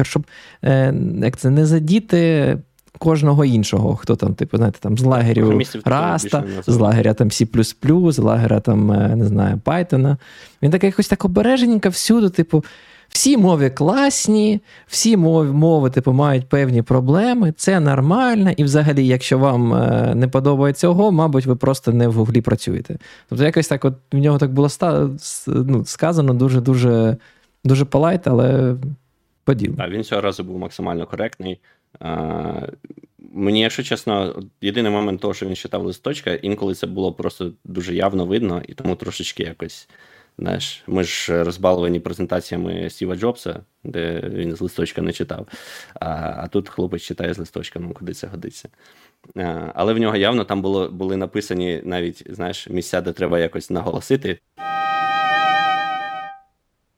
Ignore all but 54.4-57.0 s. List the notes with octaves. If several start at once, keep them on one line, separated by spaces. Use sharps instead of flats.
D#5 G5